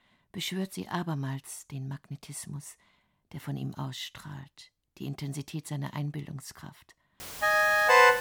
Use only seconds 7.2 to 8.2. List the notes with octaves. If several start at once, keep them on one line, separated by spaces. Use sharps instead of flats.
D#5 G#5
B4 C5 F#5 A5